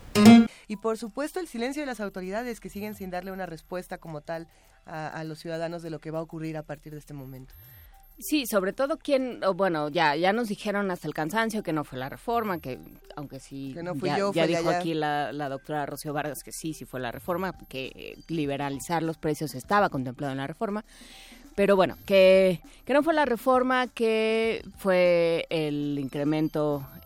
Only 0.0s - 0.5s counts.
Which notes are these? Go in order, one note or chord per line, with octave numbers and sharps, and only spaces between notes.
G#3
A#3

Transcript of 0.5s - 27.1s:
y por supuesto el silencio de las autoridades que siguen sin darle una respuesta como tal a, a los ciudadanos de lo que va a ocurrir a partir de este momento. Sí, sobre todo quien, bueno, ya ya nos dijeron hasta el cansancio que no fue la reforma, que aunque sí, Que no fui ya, yo, dijo allá. aquí la, la doctora Rocío Vargas que sí, sí fue la reforma, que liberalizar los precios estaba contemplado en la reforma, pero bueno, que, que no fue la reforma, que fue el incremento